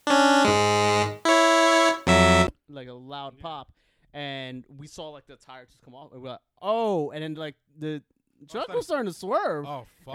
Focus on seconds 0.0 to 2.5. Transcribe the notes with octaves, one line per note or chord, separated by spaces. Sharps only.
C#4 D4
G#2 G#3
E4 C#5
F2 F#3 E5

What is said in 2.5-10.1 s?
like a loud Yeah. pop, and we saw like the tire just come off, and we're like, oh, and then like the truck was starting to swerve, oh fuck.